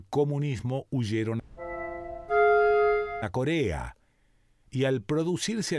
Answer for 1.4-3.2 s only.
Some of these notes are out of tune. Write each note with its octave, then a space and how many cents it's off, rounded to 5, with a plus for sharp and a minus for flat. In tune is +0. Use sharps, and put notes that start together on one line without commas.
F3 -20 E5 +5
G#4 +15 F5 +0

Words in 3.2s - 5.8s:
a Corea. Y al producirse